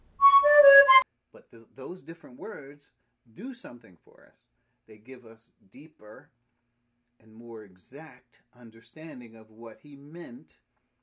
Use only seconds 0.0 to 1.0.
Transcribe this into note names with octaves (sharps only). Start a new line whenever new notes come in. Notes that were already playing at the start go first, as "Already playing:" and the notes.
C#6
D5
C#5
C6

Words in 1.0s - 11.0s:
But the, those different words do something for us. They give us deeper and more exact understanding of what he meant